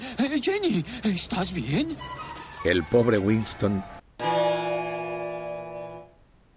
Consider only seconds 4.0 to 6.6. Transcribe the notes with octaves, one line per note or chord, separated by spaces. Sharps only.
A#2 E3